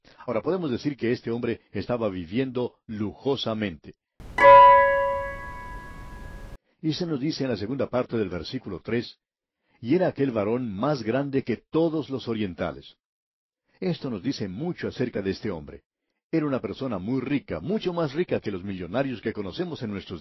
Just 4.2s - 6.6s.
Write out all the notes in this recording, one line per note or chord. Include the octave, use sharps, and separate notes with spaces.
C#5 B5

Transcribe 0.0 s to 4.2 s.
Ahora podemos decir que este hombre estaba viviendo lujosamente.